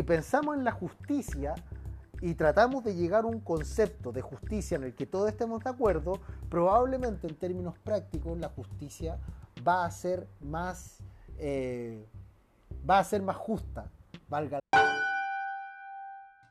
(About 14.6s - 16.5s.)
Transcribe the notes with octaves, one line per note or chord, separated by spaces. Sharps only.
G5 F#6